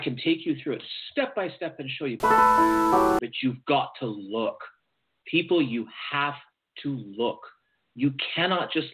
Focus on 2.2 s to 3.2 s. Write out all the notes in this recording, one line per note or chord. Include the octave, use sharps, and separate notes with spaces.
A3 B4
A4
B4
E4
F#3 G4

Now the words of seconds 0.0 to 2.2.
can take you through it step by step and show you,